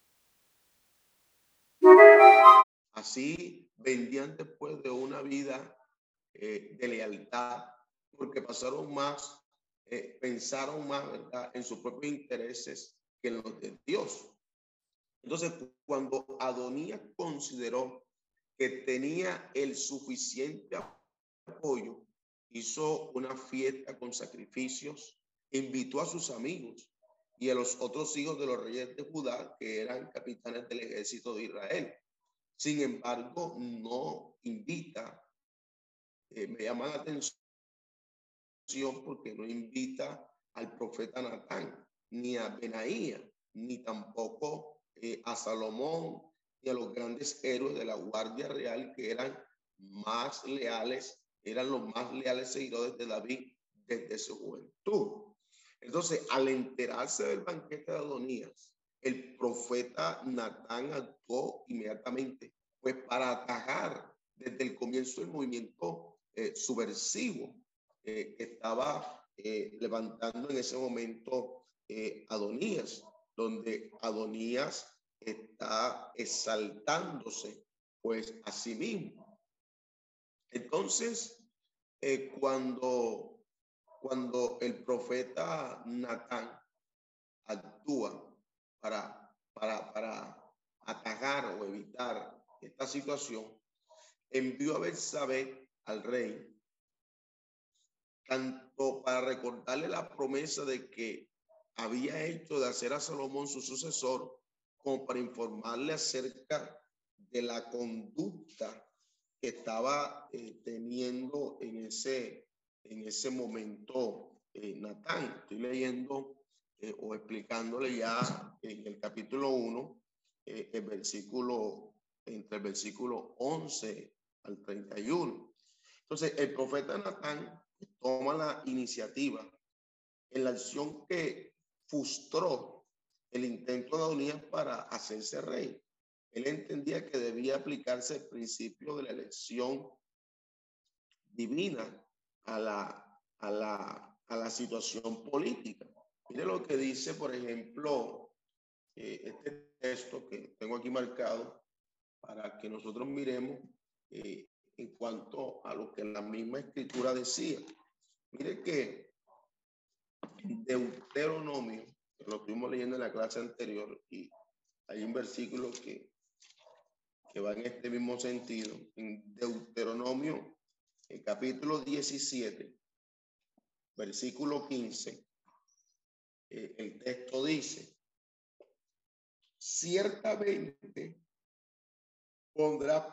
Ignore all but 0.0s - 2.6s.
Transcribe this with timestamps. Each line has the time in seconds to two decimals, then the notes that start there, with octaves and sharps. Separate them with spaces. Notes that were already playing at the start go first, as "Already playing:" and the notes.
1.82 D#4 F#4
1.96 G#4 E5
2.17 G5 E6
2.43 C6 D#6